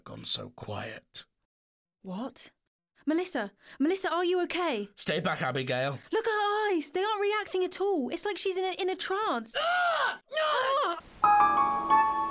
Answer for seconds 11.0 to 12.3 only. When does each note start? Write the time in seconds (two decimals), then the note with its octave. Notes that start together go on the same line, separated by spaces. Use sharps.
11.24 G#5 D#6
11.40 D6
11.57 C#6
11.90 A5 C#6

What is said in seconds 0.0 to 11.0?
gone so quiet? What? Melissa, Melissa, are you okay? Stay back, Abigail. Look at her eyes. They aren't reacting at all. It's like she's in a, in a trance. Ah!